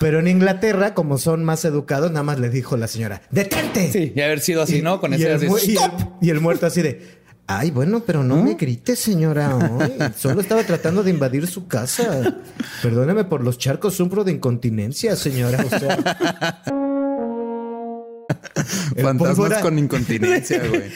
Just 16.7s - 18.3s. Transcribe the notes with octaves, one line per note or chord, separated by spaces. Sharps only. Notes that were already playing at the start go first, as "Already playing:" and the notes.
Already playing: C#4
A#3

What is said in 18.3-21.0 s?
Fantasmas era- con incontinencia, güey.